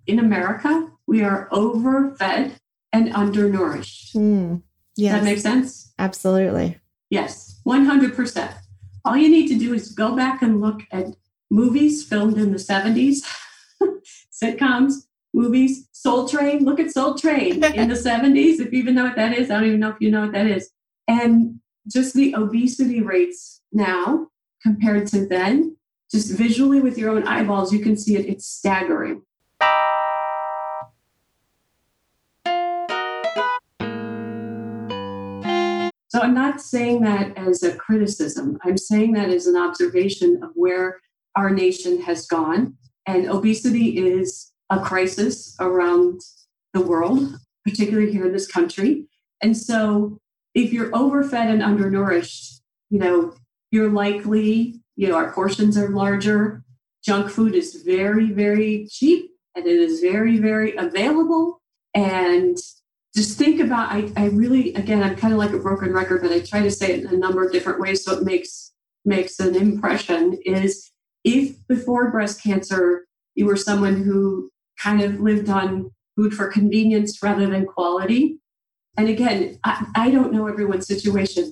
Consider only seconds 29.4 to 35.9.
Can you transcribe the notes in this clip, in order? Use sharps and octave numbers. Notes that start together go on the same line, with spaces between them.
D#5 G5 A#5 B5 D6 E6
F4
F#4 A#4 D#5
E5
G#4 B4
A2 G#3 A#3
G2 B4
G#3 F4 G5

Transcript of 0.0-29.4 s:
In America, we are overfed and undernourished. Mm, yes. That make sense? Absolutely. Yes, 100%. All you need to do is go back and look at movies filmed in the 70s sitcoms, movies. Soul Train, look at Soul Train in the 70s, if you even know what that is. I don't even know if you know what that is. And just the obesity rates now compared to then, just visually with your own eyeballs, you can see it, it's staggering.